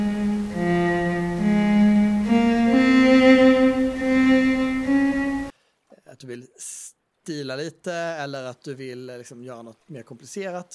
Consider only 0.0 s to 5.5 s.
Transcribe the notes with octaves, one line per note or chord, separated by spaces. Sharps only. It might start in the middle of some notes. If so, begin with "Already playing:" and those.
Already playing: G#3
F3
G#3
A#3
C4
C4
C#4